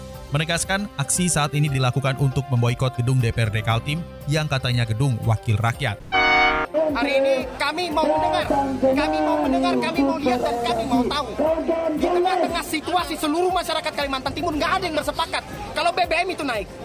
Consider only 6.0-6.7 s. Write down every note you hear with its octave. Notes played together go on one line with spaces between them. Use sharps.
F#2 D#3 A#3 F#5